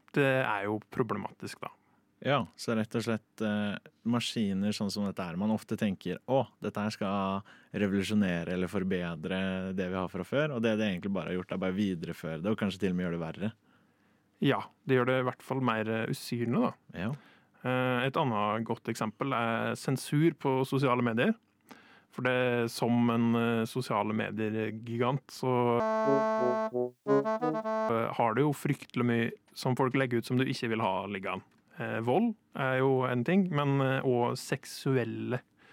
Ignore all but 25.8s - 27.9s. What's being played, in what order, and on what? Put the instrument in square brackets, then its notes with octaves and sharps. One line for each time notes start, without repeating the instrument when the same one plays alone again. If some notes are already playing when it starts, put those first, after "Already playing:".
Already playing: [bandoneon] A3
[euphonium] C#3
B2
B2
[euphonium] C#3 [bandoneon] G#3
[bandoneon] A3
[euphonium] D#3 [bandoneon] B3
[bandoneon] A3
A3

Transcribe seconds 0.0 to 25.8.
Det er jo problematisk, da. Ja, så rett og slett eh, maskiner sånn som dette er. man ofte tenker å, dette her skal revolusjonere eller forbedre det vi har fra før, og det det egentlig bare har gjort, er bare videreføre det, og kanskje til og med gjøre det verre. Ja, det gjør det i hvert fall mer eh, usynlig, da. Ja. Eh, Et annet godt eksempel er sensur på sosiale medier. For det som en eh, sosiale medier-gigant, så